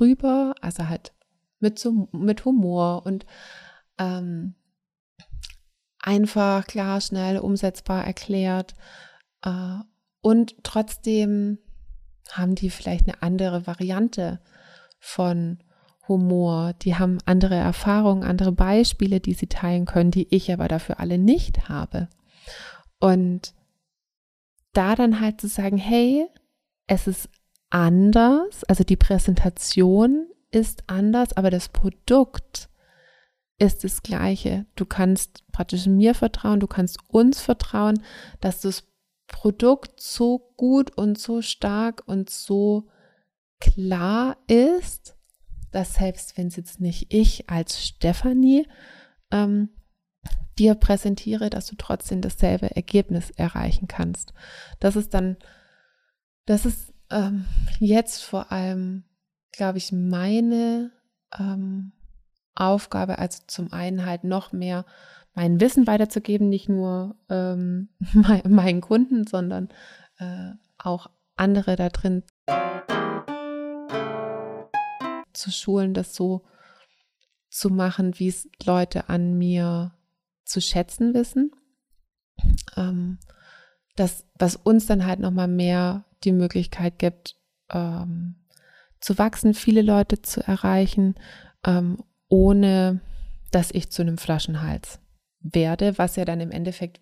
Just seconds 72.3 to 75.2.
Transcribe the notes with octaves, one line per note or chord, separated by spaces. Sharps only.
F3 F#3 C4 C#5 D5 F5
E3 G3 G#3 A#3 C4
D4
A2 C#3 G3 A3
G#5
C4 E4